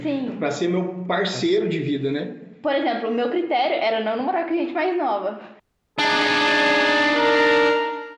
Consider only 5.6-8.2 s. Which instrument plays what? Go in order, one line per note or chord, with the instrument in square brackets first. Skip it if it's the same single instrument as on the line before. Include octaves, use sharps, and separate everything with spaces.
[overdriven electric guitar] D4 D#4 [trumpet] G#4
[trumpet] A#4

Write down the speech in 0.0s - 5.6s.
Sim. Pra ser meu parceiro de vida, né? Por exemplo, o meu critério era não namorar com gente mais nova.